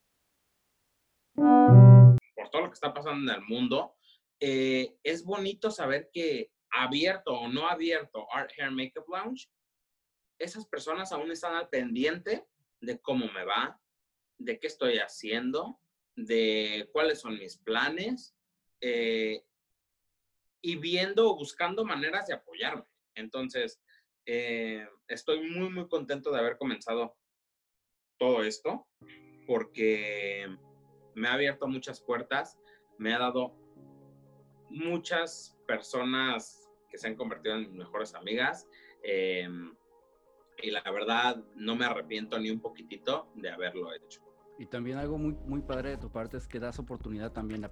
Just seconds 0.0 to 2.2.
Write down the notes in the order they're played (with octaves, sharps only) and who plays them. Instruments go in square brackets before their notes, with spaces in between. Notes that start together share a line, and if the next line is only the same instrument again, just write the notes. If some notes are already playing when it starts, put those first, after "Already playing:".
[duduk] B3 [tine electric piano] D4
[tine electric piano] B2 [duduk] G3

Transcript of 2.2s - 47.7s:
por todo lo que está pasando en el mundo, eh, es bonito saber que abierto o no abierto Art Hair Makeup Lounge, esas personas aún están al pendiente de cómo me va, de qué estoy haciendo, de cuáles son mis planes eh, y viendo o buscando maneras de apoyarme. Entonces, eh, estoy muy, muy contento de haber comenzado todo esto porque me ha abierto muchas puertas, me ha dado muchas personas que se han convertido en mejores amigas eh, y la verdad no me arrepiento ni un poquitito de haberlo hecho. Y también algo muy, muy padre de tu parte es que das oportunidad también a